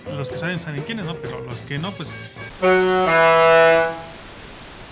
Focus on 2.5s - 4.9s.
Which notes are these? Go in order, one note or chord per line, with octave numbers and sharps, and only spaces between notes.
F#3
E3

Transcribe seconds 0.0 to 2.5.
los que saben saben quién es, ¿no? Pero los que no, pues